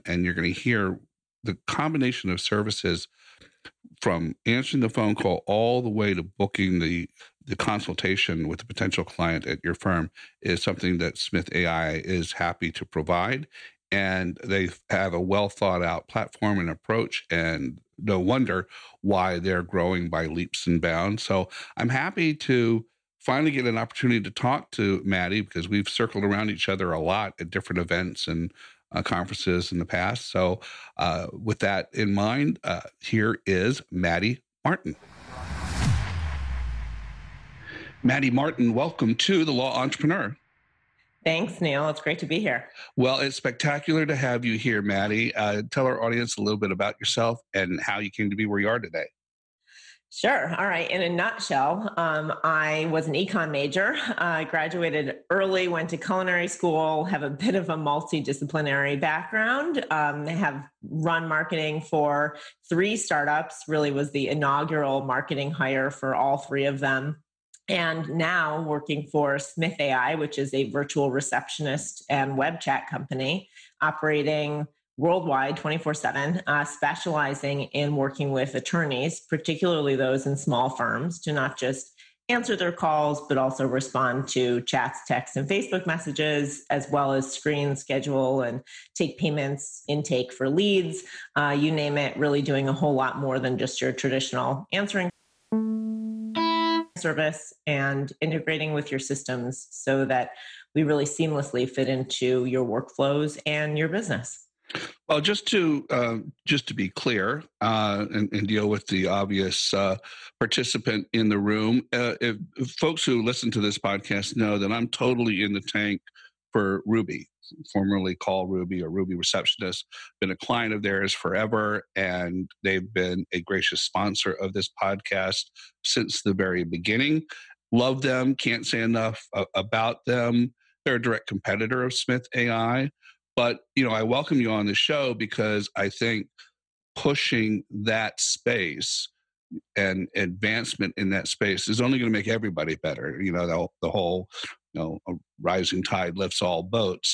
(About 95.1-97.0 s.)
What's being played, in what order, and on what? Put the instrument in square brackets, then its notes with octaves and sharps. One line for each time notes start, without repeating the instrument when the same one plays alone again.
[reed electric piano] A3
[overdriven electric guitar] E4